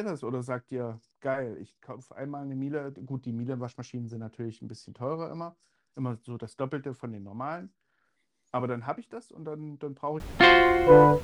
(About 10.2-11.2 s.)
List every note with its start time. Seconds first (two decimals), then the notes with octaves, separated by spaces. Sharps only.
10.41 F4 F#4 C5
10.87 D3 B4